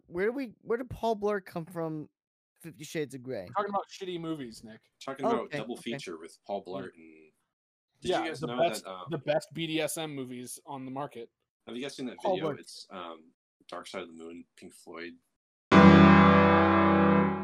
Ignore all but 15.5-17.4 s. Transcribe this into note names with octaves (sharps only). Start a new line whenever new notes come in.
F#2 E3 G3